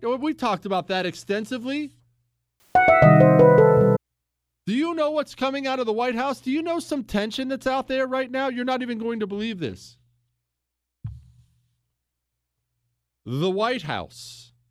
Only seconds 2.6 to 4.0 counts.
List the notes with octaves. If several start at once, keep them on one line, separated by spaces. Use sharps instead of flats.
F#5
E5
C3 D#3 G3 D#5
C5
B4
A4
B2 G3